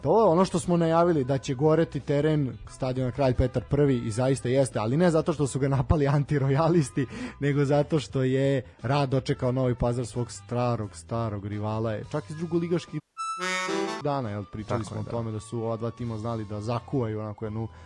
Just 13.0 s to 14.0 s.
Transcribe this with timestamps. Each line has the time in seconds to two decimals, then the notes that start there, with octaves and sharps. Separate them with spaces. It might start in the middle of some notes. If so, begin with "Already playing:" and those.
13.18 E6
13.39 F#3
13.68 E3 G3
13.87 A3